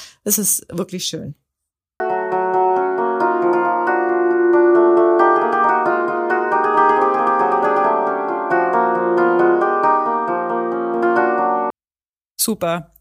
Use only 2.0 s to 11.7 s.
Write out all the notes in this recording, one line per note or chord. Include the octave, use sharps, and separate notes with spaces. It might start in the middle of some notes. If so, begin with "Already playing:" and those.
Already playing: A3 F#4
F#3
F#3
F#3
C#4
A#3
D#4 F4
F3
F4
F3
D4 F#4
F4
F4
D4
A3
A3
D#4 G4
G#4
A#3
G4
D#4 F#4
G#3 F4
G#3 F4
G#3 F#4
D#4 G4
G#4
D#4 G4
G#4
C4
G4
A#3 G#4
G4
F#3 G#4
G4
D4 G#4
G4
A3
C#4
F4
F3 F#4
A#3
F3
B3 F4
G#3 F#4
G#3 G4
D#4 G4
A#3
F3
A#3
C#4
A#3
F4
D4 F#4
F#3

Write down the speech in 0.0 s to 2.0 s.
Das ist wirklich schön.